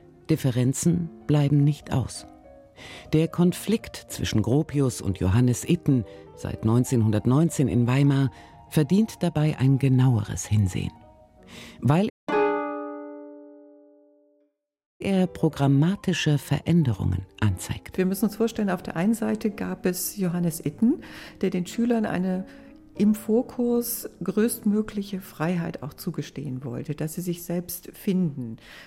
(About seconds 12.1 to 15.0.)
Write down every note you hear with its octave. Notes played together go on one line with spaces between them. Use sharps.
D4 G#4